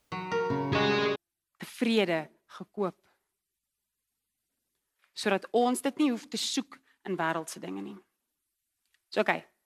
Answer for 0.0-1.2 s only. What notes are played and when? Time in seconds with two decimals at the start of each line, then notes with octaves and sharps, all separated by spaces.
0.12 F#3
0.31 A#4
0.50 C#3
0.73 G3 F#4 G#4 D#5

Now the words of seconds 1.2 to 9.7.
tevrede gekoop. Sodat ons dit nie hoef te soek in wêreldse dinge nie. So oké, okay,